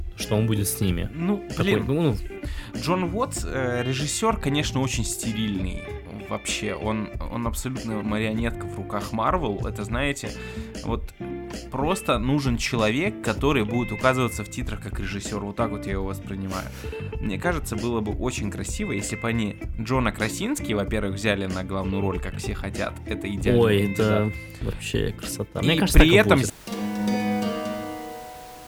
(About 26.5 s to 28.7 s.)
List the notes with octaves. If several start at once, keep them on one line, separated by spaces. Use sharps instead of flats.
A#3
G#2 B3
G#2
B3
G#2
A#3 B3 D#4
A#3